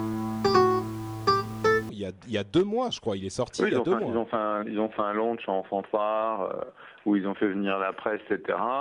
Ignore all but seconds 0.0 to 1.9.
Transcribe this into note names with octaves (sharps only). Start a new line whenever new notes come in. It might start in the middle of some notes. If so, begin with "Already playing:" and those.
Already playing: A2
G4
F#4
G4
A4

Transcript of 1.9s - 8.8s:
Il y a il y a deux mois, je crois. Il est sorti Oui, il y a deux fait, ils, mois. ont fait un, ils ont fait un launch en fanfare où ils ont fait venir la presse, etc.